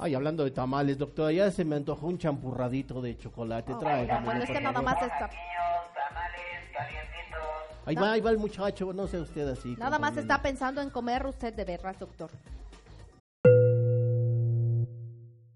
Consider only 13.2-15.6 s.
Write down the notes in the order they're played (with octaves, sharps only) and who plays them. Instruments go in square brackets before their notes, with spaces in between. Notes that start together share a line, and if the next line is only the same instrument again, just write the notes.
[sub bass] A#2 [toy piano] B4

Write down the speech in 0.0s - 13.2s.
Ay, hablando de tamales, doctora, ya se me antojó un champurradito de chocolate. Tráigame, Bueno, es que nada favor. más está, Ahí va, ahí va el muchacho, no sea usted así. nada más está pensando en comer usted de veras, doctor.